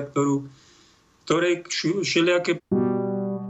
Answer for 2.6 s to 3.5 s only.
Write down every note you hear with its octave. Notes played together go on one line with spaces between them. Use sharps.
B2 G3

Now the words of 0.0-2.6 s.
ktorú, ktorej všelijaké